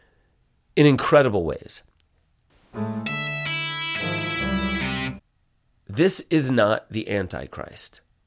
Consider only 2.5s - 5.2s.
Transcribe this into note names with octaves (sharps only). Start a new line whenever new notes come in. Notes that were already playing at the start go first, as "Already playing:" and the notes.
A2 G#3 A3
D3 E5
E4
G#2 D#3 F3 E4 E5
C#2 F#2 G3
C3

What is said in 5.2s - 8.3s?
This is not the Antichrist.